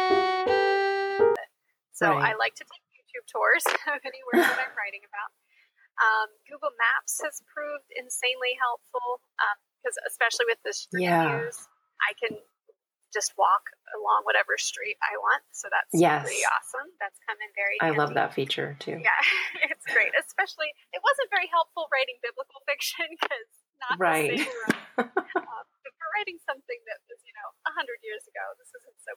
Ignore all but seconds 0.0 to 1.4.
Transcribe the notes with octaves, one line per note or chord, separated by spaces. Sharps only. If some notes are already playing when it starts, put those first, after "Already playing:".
Already playing: F#4
F4 G4
G4 A4 B4
G#4 A#4